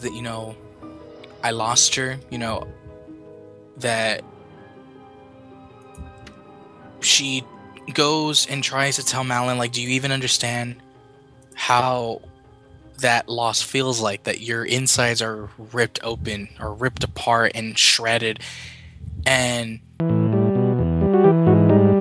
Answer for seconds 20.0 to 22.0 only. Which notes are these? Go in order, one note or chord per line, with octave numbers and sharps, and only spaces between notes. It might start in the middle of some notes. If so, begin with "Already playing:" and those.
Already playing: E3
A2
G3
B2
E2
G3
F#4
E3 G4
G#2 F#4
G3 D#4